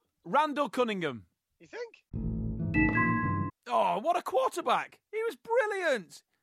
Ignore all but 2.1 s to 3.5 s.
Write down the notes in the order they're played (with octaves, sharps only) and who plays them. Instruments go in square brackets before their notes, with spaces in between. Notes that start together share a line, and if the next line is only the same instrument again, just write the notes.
[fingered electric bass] D#1 A1
G#2 E3
[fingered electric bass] A1 G2 C#3 [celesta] D#4 B6 E7
[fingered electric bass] A#2 E3 F3 [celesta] C6 G#6 B6
[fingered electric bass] G2 C#3 E3